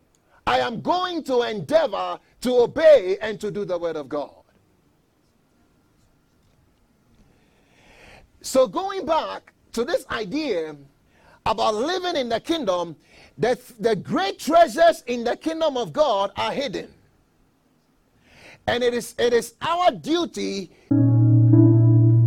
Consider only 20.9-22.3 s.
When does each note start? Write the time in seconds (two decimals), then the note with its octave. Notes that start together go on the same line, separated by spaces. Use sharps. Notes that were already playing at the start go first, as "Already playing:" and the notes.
20.91 A#2 C#4 D#4
21.12 A#2
21.32 A#2
21.53 A#2 D4 E4
21.74 A#2
21.94 A#2